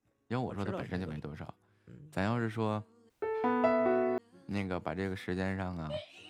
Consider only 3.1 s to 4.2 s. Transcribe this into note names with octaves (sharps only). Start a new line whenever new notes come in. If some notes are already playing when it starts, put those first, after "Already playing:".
A4
B3
E5
F#4